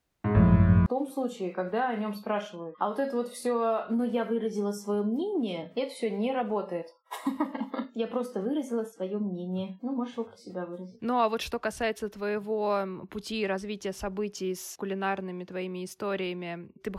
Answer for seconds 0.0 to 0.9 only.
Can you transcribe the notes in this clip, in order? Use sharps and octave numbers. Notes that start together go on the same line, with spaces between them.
G#2
G#1 F#2 A2 F3